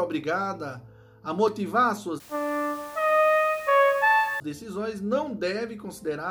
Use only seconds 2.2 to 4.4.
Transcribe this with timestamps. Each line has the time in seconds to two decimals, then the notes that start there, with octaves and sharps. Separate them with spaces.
2.32 D4
2.97 D#5
3.67 C#5
4.02 A5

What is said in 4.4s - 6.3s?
decisões, não deve considerar